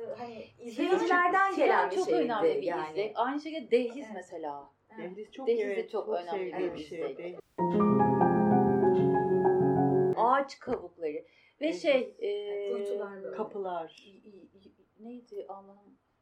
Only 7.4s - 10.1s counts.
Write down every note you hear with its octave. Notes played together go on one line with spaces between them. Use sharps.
F3 A#5
G#3
D6
C3
G#5
C3
F3 G5
G#3
C3 F#5
C3
F#3 G#5
C#3
C#3 G#5
F#3
F#3 G5
C#3
C#3 F#5
F#3